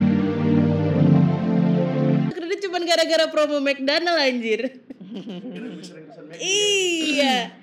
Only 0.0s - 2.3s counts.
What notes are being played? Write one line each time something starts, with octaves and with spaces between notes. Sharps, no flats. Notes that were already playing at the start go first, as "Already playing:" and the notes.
Already playing: G2 D#3 G3 A#3 D4
D3 F3 A3 C4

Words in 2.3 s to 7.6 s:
kredit cuman gara-gara promo McDonald anjir Gara-gara gue sering pesan Mac. iya